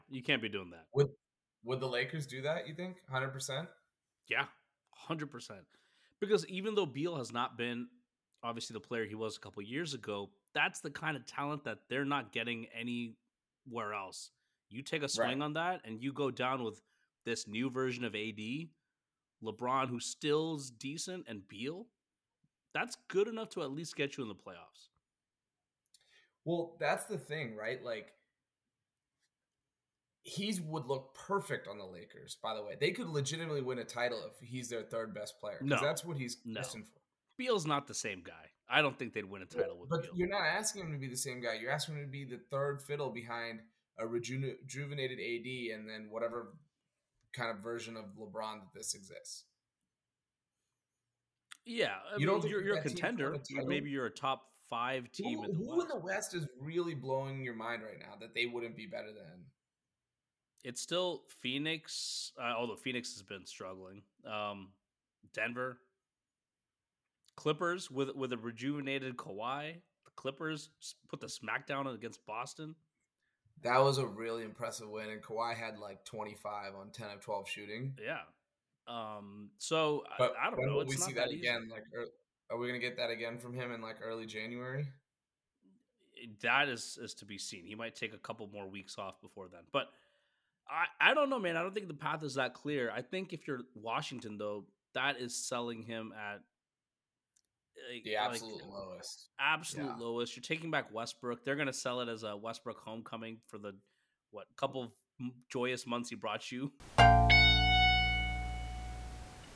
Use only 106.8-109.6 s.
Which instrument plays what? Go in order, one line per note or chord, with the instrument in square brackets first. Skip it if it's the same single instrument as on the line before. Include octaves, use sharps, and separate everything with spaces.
[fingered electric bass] A#1 [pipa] D3 F5 G5
[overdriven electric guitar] F#5